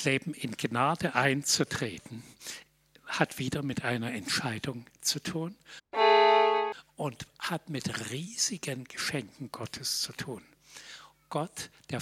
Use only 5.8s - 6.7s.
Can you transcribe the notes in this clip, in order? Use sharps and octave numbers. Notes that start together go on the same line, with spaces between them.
A3 G#4